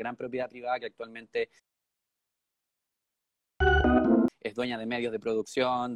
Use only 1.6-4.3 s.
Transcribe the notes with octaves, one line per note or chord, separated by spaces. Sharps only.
D2 F#4 G4 F#5 F#6
B3 D#4 F#4 D#5 F#5
A3 A#3 C4 E4 F4